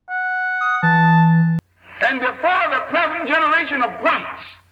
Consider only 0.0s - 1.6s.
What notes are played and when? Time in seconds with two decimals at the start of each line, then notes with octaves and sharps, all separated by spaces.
0.10 F#5
0.61 D#6
0.83 E3 A5